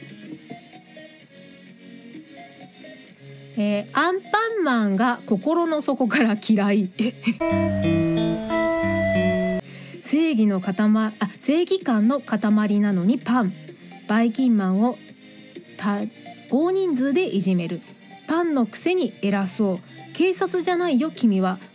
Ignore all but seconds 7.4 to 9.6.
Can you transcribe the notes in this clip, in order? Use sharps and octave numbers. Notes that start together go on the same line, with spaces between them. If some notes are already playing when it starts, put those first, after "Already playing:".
Already playing: E4 D#5
G2
E3
A3
E4 E5
G2
F#3